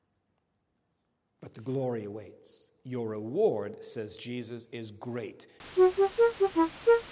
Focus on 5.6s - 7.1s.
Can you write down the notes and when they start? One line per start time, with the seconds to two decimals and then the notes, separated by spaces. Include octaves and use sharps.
5.76 F#4
5.97 G4
6.18 A#4
6.40 G4
6.55 E4
6.86 A#4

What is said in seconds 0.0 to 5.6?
But the glory awaits. Your reward, says Jesus, is great.